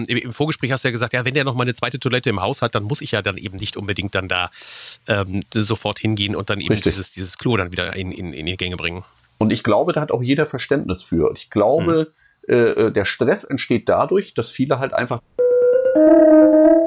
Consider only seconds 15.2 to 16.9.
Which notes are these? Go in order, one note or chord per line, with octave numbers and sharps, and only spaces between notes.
B4
B4
B4
C5
C5
D#4 D#5
E4 E5
D#4 D#5
D#4 D#5
C5
D#4 D#5
E4 E5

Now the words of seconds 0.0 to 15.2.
im Vorgespräch hast du ja gesagt, ja, wenn der noch mal eine zweite Toilette im Haus hat, dann muss ich ja dann eben nicht unbedingt dann da ähm, sofort hingehen und dann eben dieses, dieses Klo dann wieder in, in, in die Gänge bringen. Und ich glaube, da hat auch jeder Verständnis für. Ich glaube, hm. äh, der Stress entsteht dadurch, dass viele halt einfach